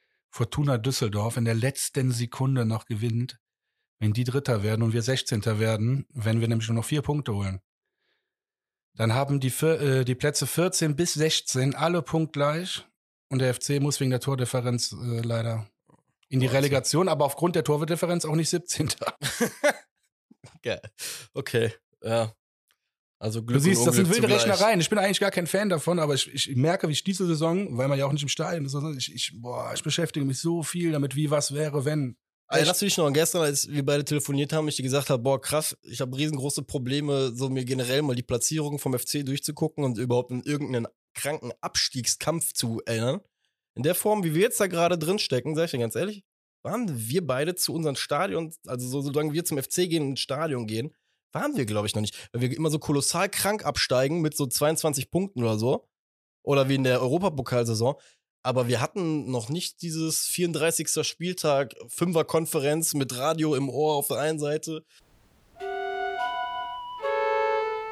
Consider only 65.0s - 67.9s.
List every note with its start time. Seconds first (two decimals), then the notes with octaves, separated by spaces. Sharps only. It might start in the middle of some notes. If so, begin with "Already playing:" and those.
65.60 G4 F5 F#5
66.18 B5
67.02 G#4 A4 B4 C#5